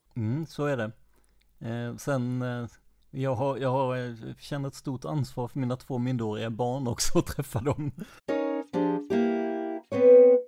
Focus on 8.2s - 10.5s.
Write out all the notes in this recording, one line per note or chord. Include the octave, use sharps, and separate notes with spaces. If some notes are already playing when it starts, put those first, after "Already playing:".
C#4 D#4 A#4 C#5
F3 D4 G4 G#4 C5
A#3 E4 G4
B3 C4 B4 C#5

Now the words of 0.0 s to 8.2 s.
Mm, så är det. Eh, sen, eh, jag, har, jag har, eh, känner ett stort ansvar för mina två minderåriga barn också att träffa dem.